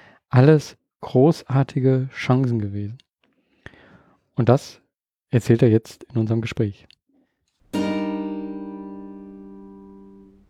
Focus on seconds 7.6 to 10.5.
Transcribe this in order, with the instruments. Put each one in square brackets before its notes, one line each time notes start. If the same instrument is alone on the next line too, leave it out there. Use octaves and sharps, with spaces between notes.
[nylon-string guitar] G3 D4 D#4 A#4